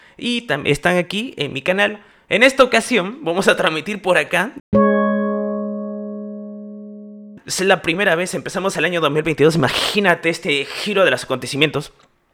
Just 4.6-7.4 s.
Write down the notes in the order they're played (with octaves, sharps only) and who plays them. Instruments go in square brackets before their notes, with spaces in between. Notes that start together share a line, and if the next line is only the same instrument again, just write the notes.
[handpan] G#3 C#5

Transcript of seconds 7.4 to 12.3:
Es la primera vez, empezamos el año 2022. Imagínate este giro de los acontecimientos.